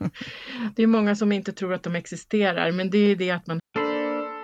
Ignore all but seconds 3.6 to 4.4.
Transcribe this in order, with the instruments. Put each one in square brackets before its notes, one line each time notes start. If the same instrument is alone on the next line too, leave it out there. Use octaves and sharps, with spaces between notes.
[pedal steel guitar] A#3 C5 B5 [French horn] D4 [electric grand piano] A4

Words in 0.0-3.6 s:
det är många som inte tror att de existerar, men det är det att man